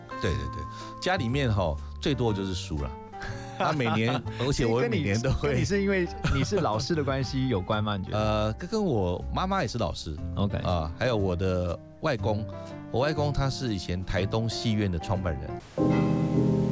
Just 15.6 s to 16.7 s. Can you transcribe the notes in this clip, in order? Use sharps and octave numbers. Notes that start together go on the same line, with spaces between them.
E2 C3 D#3 G#3 C4 C5
E2 C3 D#3 G#3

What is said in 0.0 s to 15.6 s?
对对对，家里面哈最多就是书了。他每年，而且我每年都会你。是因为你是老师的关系有关吗？你觉得呃，跟跟我妈妈也是老师？OK，啊、还有我的外公，我外公他是以前台东戏院的创办人。